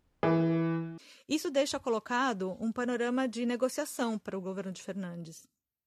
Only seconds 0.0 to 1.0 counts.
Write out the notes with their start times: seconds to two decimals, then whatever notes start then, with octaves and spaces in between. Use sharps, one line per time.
0.23 E3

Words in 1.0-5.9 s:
Isso deixa colocado um panorama de negociação para o governo de Fernandes.